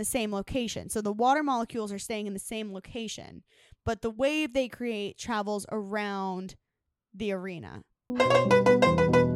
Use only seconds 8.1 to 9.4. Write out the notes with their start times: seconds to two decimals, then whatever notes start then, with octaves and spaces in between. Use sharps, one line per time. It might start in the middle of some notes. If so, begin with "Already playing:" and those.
Already playing: B3
8.20 C5
8.25 B2
8.30 C#5
8.35 C5
8.45 G3
8.51 B4
8.66 B3 B4
8.82 C5
8.86 E2
8.98 B4
9.08 B2
9.13 B4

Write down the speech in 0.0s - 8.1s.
the same location. So, the water molecules are staying in the same location, but the wave they create travels around the arena.